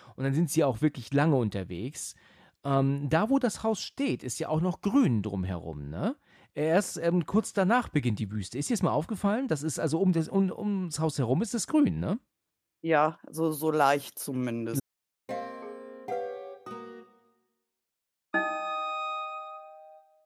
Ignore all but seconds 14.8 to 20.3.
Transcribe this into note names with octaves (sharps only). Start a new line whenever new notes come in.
A#3 C4 G4 D#5 F5
G#4
G4 B4 C#5 F5 F#5
A#3 F#4 D#6
D#4 D#5 G5 D#6 G6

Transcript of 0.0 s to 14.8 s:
Und dann sind sie auch wirklich lange unterwegs. Ähm, da, wo das Haus steht, ist ja auch noch grün drumherum, ne? Erst ähm, kurz danach beginnt die Wüste. Ist dir das mal aufgefallen? Das ist also um das, um, ums Haus herum ist es grün, ne? Ja, so, so leicht zumindest.